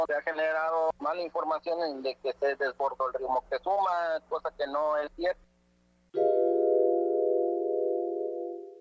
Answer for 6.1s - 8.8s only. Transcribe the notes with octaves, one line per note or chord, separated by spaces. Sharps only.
F4 G4 G#4 B4 D#5 F5